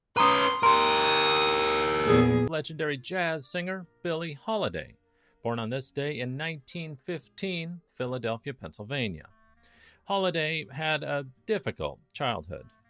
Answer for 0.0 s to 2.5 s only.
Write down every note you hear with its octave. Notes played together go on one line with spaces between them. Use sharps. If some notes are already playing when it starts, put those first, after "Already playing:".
C#4 B4 A#5 C6 D6 D#6
G4 A#4 C6 D#6
E2 A#2 G#4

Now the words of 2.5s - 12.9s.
legendary jazz singer Billie Holiday born on this day in 1915, Philadelphia, Pennsylvania. Holiday had a difficult childhood